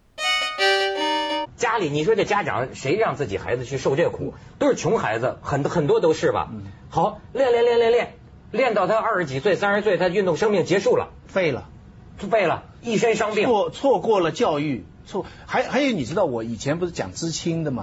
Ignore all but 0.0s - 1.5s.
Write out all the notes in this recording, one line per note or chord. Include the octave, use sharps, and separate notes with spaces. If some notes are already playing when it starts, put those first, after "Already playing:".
D#5 F#5
G4 D5
D#4 D5